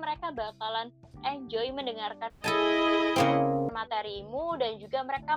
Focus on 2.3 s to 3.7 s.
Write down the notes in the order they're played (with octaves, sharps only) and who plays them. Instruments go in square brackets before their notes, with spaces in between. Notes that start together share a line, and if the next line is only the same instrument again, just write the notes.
[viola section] E4 G#4 D#5 [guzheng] A4 G#5 A5
[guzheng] C#3 A#3 C4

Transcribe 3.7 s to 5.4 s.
materimu dan juga mereka